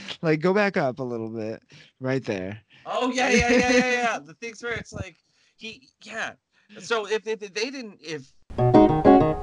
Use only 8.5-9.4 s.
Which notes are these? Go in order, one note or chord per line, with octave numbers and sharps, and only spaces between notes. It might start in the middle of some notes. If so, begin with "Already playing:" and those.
B2
G#3 D#4 F#4
D#3
G#3 C#4 F#4
D#3